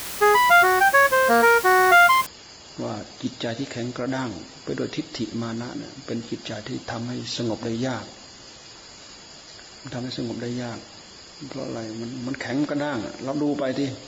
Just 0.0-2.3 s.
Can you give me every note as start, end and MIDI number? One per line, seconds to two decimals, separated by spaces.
0.21 0.34 68
0.34 0.49 83
0.50 0.62 77
0.63 0.79 66
0.80 0.88 79
0.93 1.06 73
1.12 1.28 72
1.29 1.41 58
1.42 1.57 70
1.64 1.91 66
1.91 2.06 77
2.09 2.20 84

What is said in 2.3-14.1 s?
ว่าจิตใจที่แข็งกระด้างไปโดยทิฏฐิมานะเนี่ยเป็นจิตใจที่ทำให้สงบได้ยากทำให้สงบได้ยากเพราะอะไรมันมันแข็งกระด้างเราดูไปที่